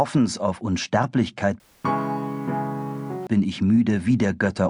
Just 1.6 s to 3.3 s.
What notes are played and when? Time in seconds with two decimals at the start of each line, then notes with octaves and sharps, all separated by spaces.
1.84 C#3 E3 G#3 C#6
2.47 C#3 E3 G#3
3.10 F#3